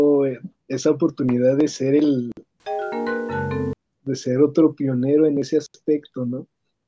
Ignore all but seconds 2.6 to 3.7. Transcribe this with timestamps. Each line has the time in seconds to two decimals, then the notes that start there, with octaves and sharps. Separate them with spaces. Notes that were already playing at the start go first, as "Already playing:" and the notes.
2.66 G#4 D#5 G5
2.79 F#4 F6
2.92 A#3 D4 A#4 G#5
3.07 A#4 B4 C6 F#6 A#6
3.29 F#2 C#3 G#3 A#4 A5 F#6
3.51 B3 C4 A4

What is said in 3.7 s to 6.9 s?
de ser otro pionero en ese aspecto, ¿no?